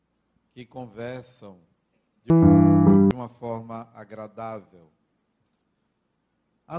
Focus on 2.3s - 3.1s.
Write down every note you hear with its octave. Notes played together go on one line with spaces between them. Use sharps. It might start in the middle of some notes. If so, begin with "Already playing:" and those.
Already playing: E3
G2
G3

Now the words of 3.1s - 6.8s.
uma forma agradável. Há